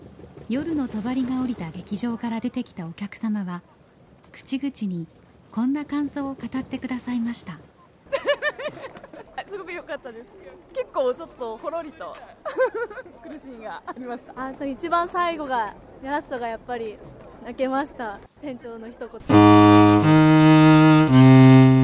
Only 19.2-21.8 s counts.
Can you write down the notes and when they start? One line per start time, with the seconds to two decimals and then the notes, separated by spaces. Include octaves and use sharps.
19.30 G#2
20.05 D#3
21.11 C3